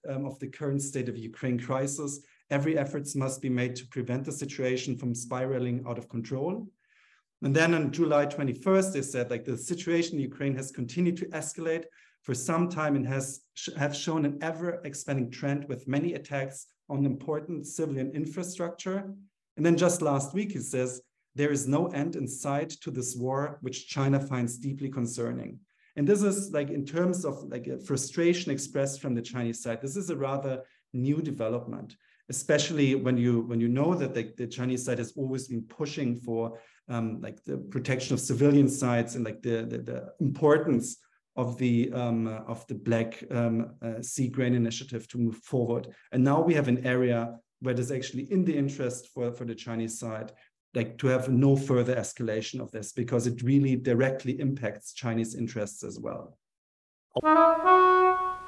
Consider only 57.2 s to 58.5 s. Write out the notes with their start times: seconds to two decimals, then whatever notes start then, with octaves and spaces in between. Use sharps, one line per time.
57.24 D#4
57.35 E4
57.65 F#4